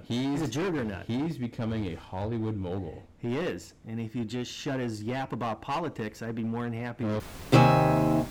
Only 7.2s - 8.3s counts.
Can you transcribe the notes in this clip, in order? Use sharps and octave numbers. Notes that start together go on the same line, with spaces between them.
D#2 C3 D#3 E5 G#5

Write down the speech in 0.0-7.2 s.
He's- a juggernaut. He's becoming a Hollywood mogul. He is. And if you just shut his yap about politics, I'd be more than happy to